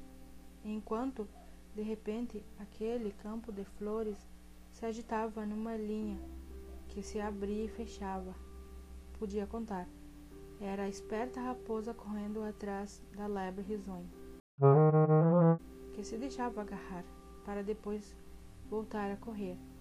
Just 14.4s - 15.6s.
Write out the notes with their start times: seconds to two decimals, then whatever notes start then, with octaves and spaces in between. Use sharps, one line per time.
14.61 C#3
14.76 D#3
14.91 D#3
15.06 D#3
15.22 E3
15.31 F3
15.41 E3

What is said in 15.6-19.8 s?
que se deixava agarrar, para depois voltar a correr.